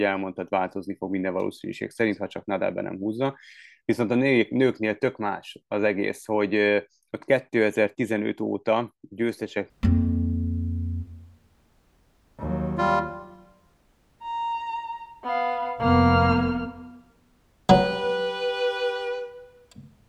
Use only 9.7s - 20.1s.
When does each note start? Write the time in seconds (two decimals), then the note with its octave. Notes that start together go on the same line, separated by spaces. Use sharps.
9.83 F2 A#3
12.38 D#2 F#3
12.78 G3 F4
14.22 A#5
15.24 B3 F5
15.80 F1 A#3 B3 F6
17.69 F#3 G4 B4